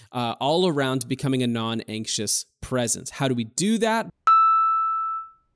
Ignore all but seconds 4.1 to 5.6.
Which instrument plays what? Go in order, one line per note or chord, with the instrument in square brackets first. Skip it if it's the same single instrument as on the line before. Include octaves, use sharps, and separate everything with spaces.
[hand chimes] E6